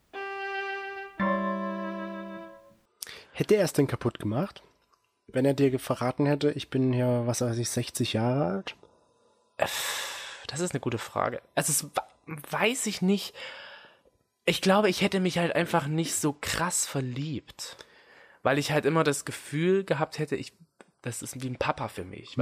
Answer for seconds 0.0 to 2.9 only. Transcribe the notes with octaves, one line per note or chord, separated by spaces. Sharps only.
G4
G3 E4 C#5 C6 A6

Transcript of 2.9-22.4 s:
Hätte er es denn kaputt gemacht? Wenn er dir verraten hätte, ich bin hier, was weiß ich, 60 Jahre alt? Das ist eine gute Frage. Also es weiß ich nicht. Ich glaube, ich hätte mich halt einfach nicht so krass verliebt. Weil ich halt immer das Gefühl gehabt hätte, ich, das ist wie ein Papa für mich, mhm.